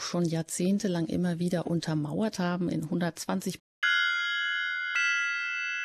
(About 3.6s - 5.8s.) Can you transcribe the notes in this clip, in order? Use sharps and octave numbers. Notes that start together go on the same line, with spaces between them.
F6 F#6 G#6 C7 F#7
F6 B6 E7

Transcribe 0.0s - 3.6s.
schon jahrzehntelang immer wieder untermauert haben, in 120